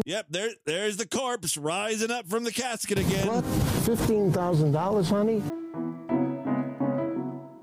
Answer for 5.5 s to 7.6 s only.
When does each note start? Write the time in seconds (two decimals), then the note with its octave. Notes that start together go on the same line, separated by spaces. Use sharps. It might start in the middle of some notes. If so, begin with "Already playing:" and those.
Already playing: E4
5.74 E3 B3
6.09 C#3 F#3 B3 E4
6.45 C#3 G#3 B3
6.80 C#3 G#3 B3 C#4
6.98 E4
7.16 C#3 F#3 B3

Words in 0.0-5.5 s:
Yep, there, there's the corpse rising up from the casket again. What? Fifteen thousand dollars, honey?